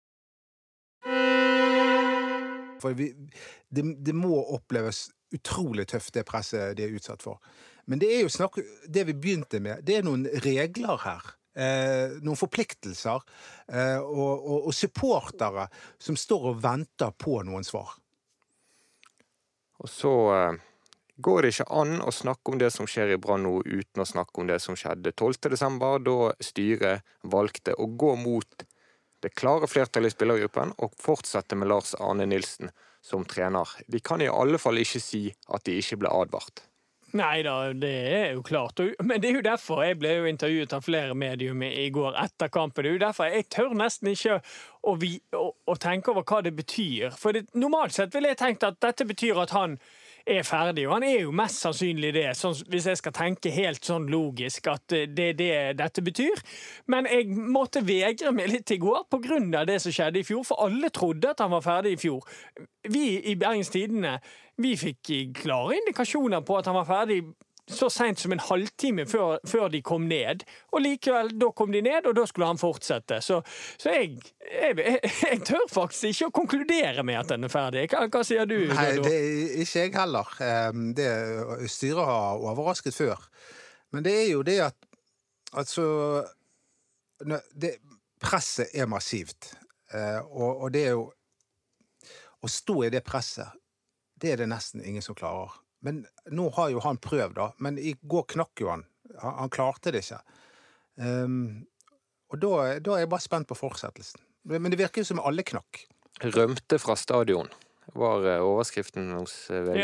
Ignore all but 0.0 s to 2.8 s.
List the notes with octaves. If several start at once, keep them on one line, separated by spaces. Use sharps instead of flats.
C4 B4